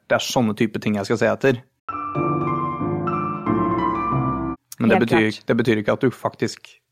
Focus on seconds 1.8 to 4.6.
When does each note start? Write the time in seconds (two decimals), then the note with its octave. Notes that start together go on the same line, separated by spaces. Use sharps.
1.89 E6
1.93 D6
2.15 E2 D3 F3 D6
2.41 D6
2.47 C6
2.80 G#1 G#2 F3
3.07 E6
3.13 D6
3.46 B1 A2 F3 C6
3.71 C6
3.78 B5
3.95 D6
4.12 C2 C3 E3 D6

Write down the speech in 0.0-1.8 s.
det er sånne type ting jeg skal se etter.